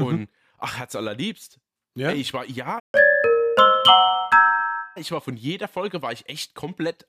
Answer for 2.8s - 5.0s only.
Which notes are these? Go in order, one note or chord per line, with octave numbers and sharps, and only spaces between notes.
C#5 D5 G#6 A6
A#4
C5 D#5 C6 E6 G7
F#5 A#5 D6 E6 F#7 G7
A#5 E6 G6 G#6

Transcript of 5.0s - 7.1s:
ich war von jeder Folge war ich echt komplett,